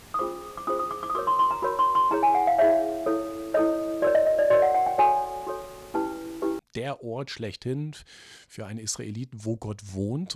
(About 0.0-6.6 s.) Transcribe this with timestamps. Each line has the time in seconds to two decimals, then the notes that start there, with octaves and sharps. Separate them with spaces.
0.14 D#6
0.19 C#4 F4 G#4 C5 D6
0.57 D6
0.67 C#4 F4 G#4 C5 D#6
0.79 D#6
0.91 D6
1.03 D6
1.10 D#6
1.15 F#4 A#4 C#5 D6
1.27 C6
1.39 C6
1.51 A#5
1.62 F#4 A#4 C#5 B5
1.79 C6
1.95 C6
2.11 E4 G#4 C#5 A#5
2.23 G#5
2.35 F#5
2.47 F5
2.58 E4 G#4 C#5 E5
3.06 E4 A4 C#5
3.54 E4 A4 C#5 D#5
4.02 F#4 A#4 C#5 D5
4.15 D#5
4.27 D#5
4.39 D5
4.50 F#4 A#4 C#5 D5
4.62 F#5
4.74 F#5
4.86 G5
4.98 F#4 A4 C#5 G#5
5.47 F#4 A4 C#5
5.94 C#4 E4 G4 B4 A5
6.42 C#4 E4 G4 B4